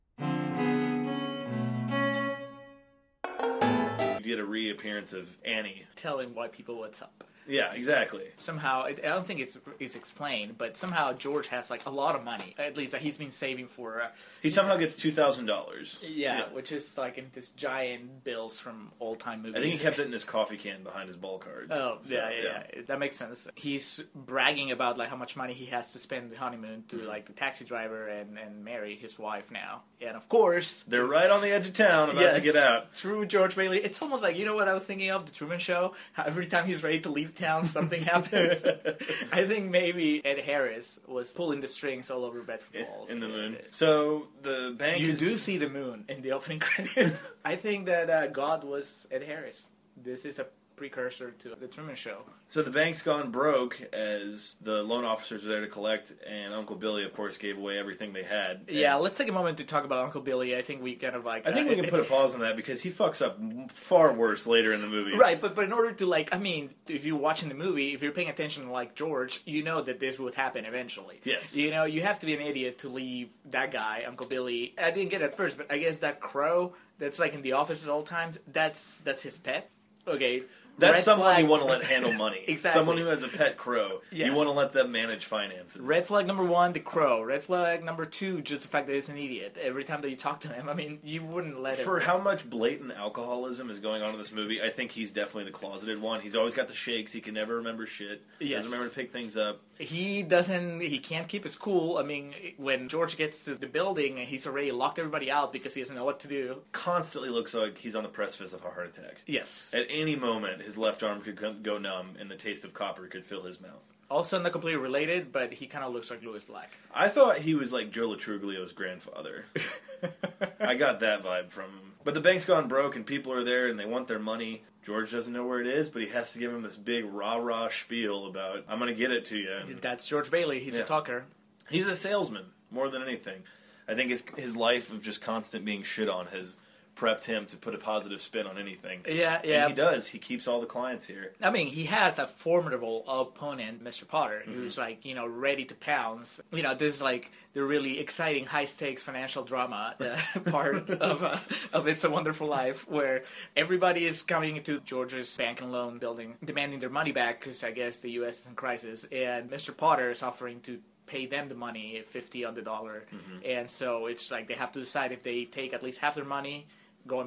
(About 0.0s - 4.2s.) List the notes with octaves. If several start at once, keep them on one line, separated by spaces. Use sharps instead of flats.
D3 F3 C4
D3 B3 G#4
C#4
B2 A3
C#4
F#4
C4 A#4
E2 A2 G3 G#4 A4 B4
G2 G4 E5